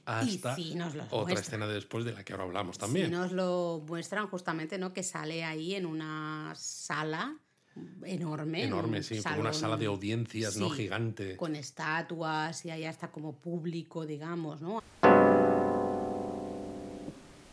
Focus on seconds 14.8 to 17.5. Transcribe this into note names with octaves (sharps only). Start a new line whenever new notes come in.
G2 C3 F#3 G#3 B3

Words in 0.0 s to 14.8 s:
hasta nos otra escena de después de la que ahora hablamos también. Si nos lo muestran justamente, ¿no? Que sale ahí en una sala enorme. en Enorme, sí, como una sala de audiencias, ¿no? Gigante. Con estatuas y ahí hasta como público, digamos, ¿no?